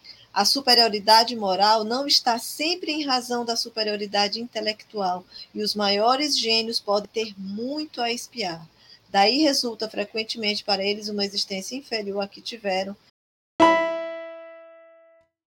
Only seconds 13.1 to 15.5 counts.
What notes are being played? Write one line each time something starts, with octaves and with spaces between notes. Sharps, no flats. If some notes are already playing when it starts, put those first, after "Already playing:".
E4 B5